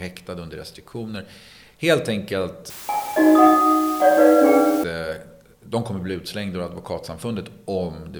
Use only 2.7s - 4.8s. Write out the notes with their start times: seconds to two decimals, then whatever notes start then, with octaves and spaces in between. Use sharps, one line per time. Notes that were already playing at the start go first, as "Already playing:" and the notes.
2.89 G#5
3.16 D#4 F#4 D#5
3.35 F#5 D#6
4.00 C#5 D5 F#5
4.17 D#4 B4 D5 F5
4.41 C#4 D4 G#4 B4 G5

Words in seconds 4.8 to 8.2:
eh, de kommer bli utslängda ur advokatsamfundet om det